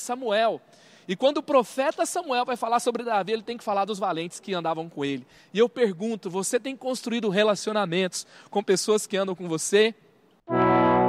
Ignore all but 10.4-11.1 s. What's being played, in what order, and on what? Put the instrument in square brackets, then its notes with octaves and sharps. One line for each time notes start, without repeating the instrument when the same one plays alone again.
[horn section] B2 F#3 E4